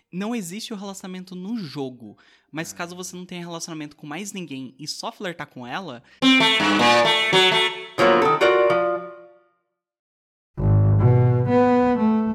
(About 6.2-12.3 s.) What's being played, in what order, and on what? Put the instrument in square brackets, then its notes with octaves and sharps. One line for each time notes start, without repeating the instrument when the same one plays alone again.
[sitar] C4
A3
G2
A#2
A3
F#3
A3
[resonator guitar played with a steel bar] D3 F3 F#3 A#3 B3
D#3 A4
F4 F#4 A#4 D5
F3
[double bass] G#1
B2
B3
A3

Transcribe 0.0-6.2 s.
Não existe o relacionamento no jogo. Mas ah. caso você não tenha relacionamento com mais ninguém e só flertar com ela,